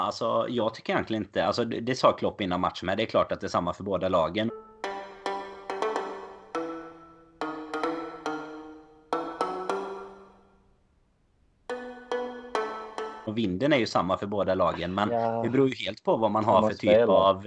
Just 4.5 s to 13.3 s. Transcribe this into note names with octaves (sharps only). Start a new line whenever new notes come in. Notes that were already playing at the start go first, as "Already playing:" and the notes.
Already playing: A3
G3
G3
G3
A3
G3
E3
D#3
D#3
E3
D#3
E3
F#3
G3
B3
B3
A3
A3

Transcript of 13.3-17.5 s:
Och vinden är ju samma för båda lagen. Men ja. det beror ju helt på vad man har för typ spela. av...